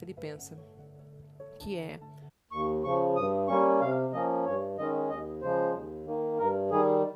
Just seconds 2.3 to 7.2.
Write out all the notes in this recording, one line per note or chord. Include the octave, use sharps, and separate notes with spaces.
D#2 C#6
C#3 F3 C#6
G2 D#6
G3 A#3 C#4 C#6
C3 F5
F3 A#3 C#4 D#5
G2 C#5
D#3 G#3 C#4 D#5
D#2 D#5
C#3 F3 G#3 C5
D#2
D#3 A#3
G2 A#4
D#3 G3 G#4